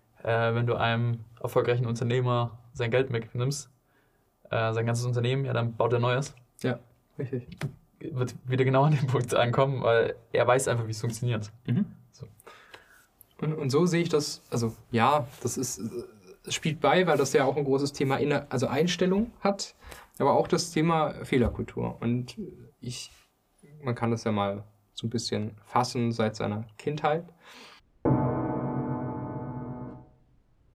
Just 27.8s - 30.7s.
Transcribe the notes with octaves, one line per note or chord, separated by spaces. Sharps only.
F#1 C2 G#2 B2 D3